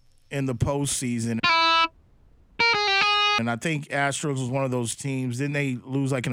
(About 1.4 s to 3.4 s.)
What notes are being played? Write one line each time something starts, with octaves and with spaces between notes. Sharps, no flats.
F4
E4
A#4
G#4
G4
G#4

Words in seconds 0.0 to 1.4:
in the postseason,